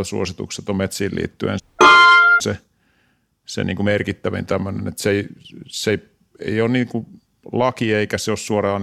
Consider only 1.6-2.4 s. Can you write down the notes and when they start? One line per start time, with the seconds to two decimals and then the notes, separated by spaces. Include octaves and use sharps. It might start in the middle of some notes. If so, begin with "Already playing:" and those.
1.81 A4 F5 C6 D6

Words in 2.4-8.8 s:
se, se niin kuin merkittävin tämmöinen, että se ei, se ei, ei ole niin kuin laki eikä se ole suoraan